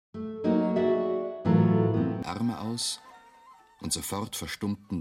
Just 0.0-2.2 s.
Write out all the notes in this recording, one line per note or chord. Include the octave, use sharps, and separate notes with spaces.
A3
F#3 A#3 D#4 F#4
F#4 G#4 D5 E5
A2 E3 F#3 F4 A4 A#4
B3 C4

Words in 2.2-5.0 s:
Arme aus und sofort verstummten